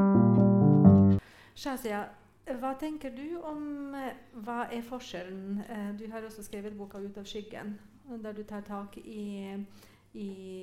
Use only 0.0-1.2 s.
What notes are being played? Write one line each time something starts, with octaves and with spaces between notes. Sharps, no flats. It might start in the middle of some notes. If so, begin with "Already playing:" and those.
Already playing: G3
A#2
G3
D3
G2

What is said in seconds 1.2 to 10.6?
Shazia, hva tenker du om eh, hva er forskjellen eh, Du har også skrevet boka 'Ut av skyggen', der du tar tak i, i